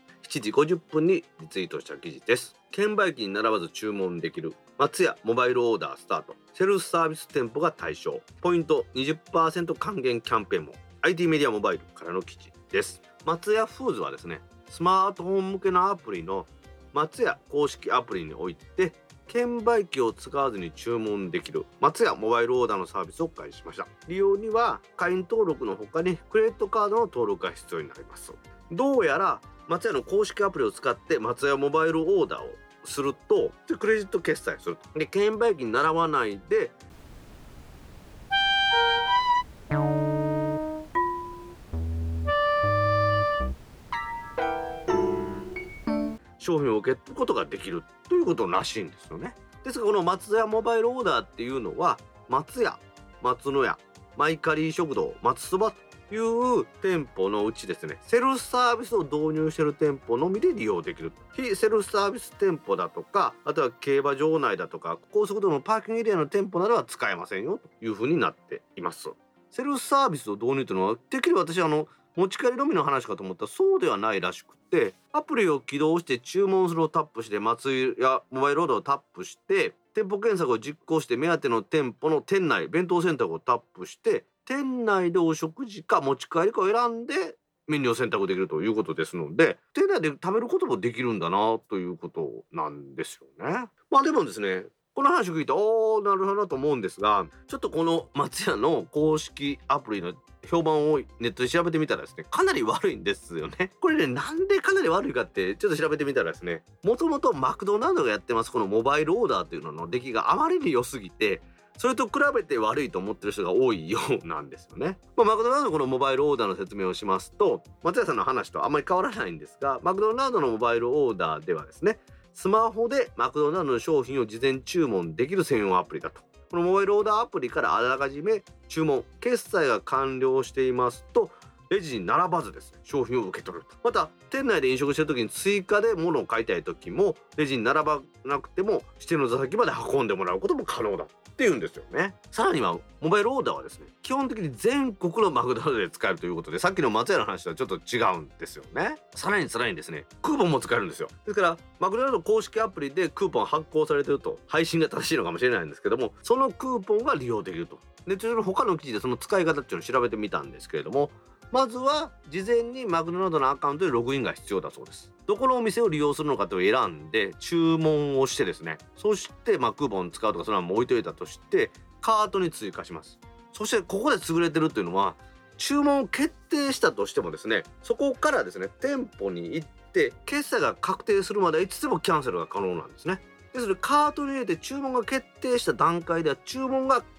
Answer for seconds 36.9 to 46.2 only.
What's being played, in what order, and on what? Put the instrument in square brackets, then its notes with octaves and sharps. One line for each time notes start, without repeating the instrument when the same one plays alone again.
[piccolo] G5
[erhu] A#4
B5
[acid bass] D3 [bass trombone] D#4
[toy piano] F4
[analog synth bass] E2
[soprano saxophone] D5
[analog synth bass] G#2
C2
[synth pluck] A#5 B6 [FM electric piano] D6 E6 G#6
[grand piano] E4 G5 [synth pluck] A#4 B4 F#5
[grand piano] C2 G#2 G3 [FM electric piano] F4 F#4 [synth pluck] A4 A5
[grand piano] C#7
[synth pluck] A3 [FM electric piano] D4 D5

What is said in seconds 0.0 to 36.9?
7時50分にリツイートした記事です。券売機に並ばず注文できる松屋モバイルオーダースタート。セルフサービス店舗が対象。ポイント20%還元キャンペーンも。IT メディアモバイルからの記事です。松屋フーズはですねスマートフォン向けのアプリの松屋公式アプリにおいて券売機を使わずに注文できる松屋モバイルオーダーのサービスを開始しました。利用には会員登録の他にクレジットカードの登録が必要になります。どうやら松屋の公式アプリを使って松屋モバイルオーダーをするとでクレジット決済すると。で券売機に並ばないで